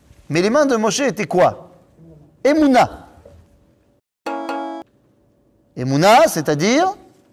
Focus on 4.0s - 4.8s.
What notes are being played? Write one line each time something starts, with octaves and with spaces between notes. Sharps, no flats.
A#3 C#4 E4
A#3 C#4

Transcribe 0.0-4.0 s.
Mais les mains de Moshe étaient quoi Emouna.